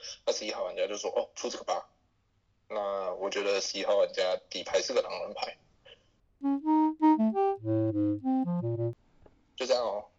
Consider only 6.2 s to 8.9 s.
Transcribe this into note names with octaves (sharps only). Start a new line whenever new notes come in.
C#4
D#4
D#4
A3
G4
A2
G#2
C4
F3
A#2
A#2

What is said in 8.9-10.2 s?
就这样哦。